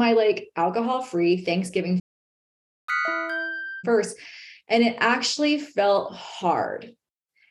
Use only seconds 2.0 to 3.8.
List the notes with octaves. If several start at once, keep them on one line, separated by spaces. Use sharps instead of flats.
D#6 F6 F#6 B6 C#7
E4 E5
G6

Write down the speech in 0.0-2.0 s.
my like alcohol free Thanksgiving